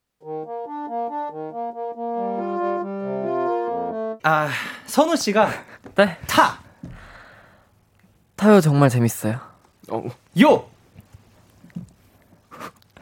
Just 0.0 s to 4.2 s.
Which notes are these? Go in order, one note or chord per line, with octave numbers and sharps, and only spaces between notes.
D#3
A#3
D4
A#3
D4
D#3
A#3
A#3
A#3
G3
F4
G3
G3
C3
F4
A#3
F2
A3